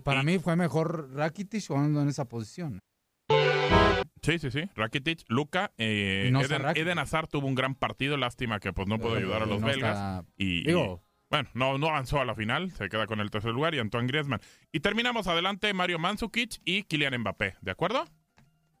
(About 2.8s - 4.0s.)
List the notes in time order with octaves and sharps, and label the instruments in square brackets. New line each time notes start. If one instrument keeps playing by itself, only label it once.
[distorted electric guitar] D3 [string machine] G4 B4 F#5 [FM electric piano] A4 C5
[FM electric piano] G#1 F2 A#5 [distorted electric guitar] F#3 [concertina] G#3 E4